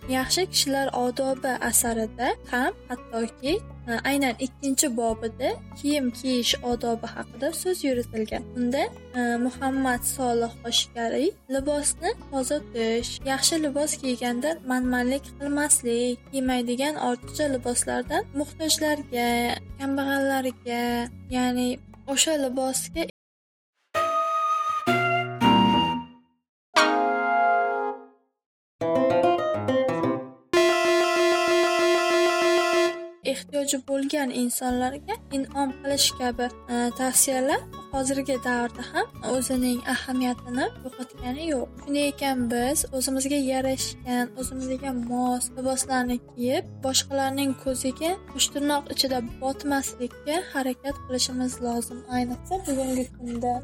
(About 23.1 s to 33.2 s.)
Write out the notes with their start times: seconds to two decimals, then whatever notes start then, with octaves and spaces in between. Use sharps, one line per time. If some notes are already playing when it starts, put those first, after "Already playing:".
23.95 E5 D#6
24.87 B2 F5
25.41 C2 A#2 A#5
25.73 E2
26.76 A#3 C4 D#4 G#4 F5 C#6 F6
28.81 E3
28.95 C4
29.10 F3
29.23 F4
29.38 D#5
29.54 G#2
29.68 C4
29.88 E3
30.03 C3
30.53 F4 E5